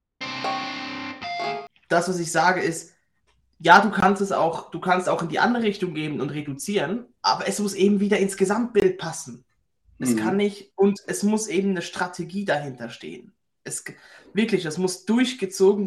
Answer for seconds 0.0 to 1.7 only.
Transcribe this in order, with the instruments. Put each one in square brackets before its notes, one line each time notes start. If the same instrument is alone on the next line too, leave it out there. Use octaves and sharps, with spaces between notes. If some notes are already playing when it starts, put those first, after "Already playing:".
[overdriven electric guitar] C4 D4
[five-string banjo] C#5 D#5 G5
[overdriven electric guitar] D#2 F5
[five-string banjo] A3 A#3 G#4